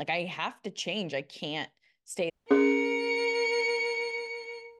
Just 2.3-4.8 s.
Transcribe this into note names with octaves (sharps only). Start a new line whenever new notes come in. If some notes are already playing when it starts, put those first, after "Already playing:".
C#4 G#4 A#4 C#7